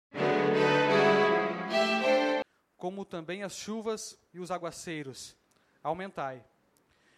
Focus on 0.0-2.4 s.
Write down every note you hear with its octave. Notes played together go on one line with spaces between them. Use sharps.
D3 F#3 G#3 A3 B3
D3 A3 D#4 A4 B4
G3 G#3 C#4 E4 F#4 G#4
F3
A3 G4 E5
D4 A4 C5 G5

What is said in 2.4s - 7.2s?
como também as chuvas e os aguaceiros. Aumentai.